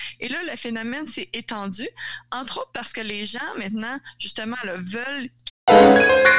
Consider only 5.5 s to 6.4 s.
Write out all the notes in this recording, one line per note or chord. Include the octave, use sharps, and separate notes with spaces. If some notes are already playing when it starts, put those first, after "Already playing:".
G#3 D#4 A4 B4 F5 F#5
C#4
G#6 D#7
C5
C#6 F#6 A6 A#6 C7 D7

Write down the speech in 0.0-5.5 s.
Et là, le phénomène s'est étendu, entre autres parce que les gens, maintenant, justement, là, veulent